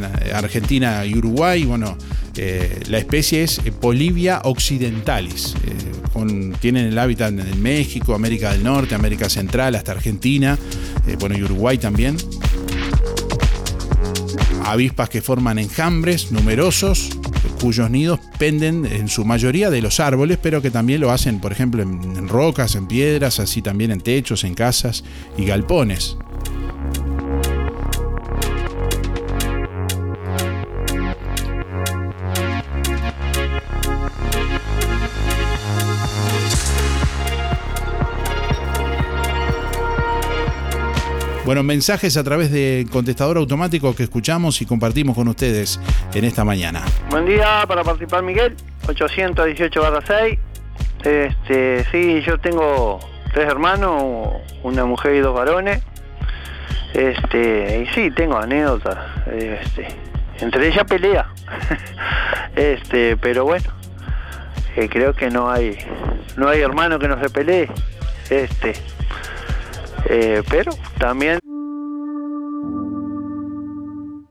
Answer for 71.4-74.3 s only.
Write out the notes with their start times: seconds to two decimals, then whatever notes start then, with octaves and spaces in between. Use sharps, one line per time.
71.42 D4
72.63 E2 G#2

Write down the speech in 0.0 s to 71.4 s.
Argentina y Uruguay. Bueno, eh, la especie es Polivia occidentalis. Eh, tienen el hábitat en México, América del Norte, América Central, hasta Argentina, eh, bueno, y Uruguay también avispas que forman enjambres numerosos cuyos nidos penden en su mayoría de los árboles, pero que también lo hacen, por ejemplo, en, rocas, en piedras, así también en techos, en casas y galpones. Bueno, mensajes a través de contestador automático que escuchamos y compartimos con ustedes en esta mañana. Buen día para participar Miguel, 818 6. Este, sí, yo tengo tres hermanos, una mujer y dos varones. Este, y sí, tengo anécdotas. Este, entre ellas pelea. este, pero bueno, eh, creo que no hay no hay hermano que no se pelee. Este, eh, pero también